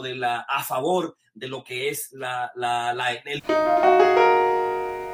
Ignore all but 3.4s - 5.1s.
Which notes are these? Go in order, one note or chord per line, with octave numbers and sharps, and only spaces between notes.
D#4
F4
F4
F#4
G#4
A#4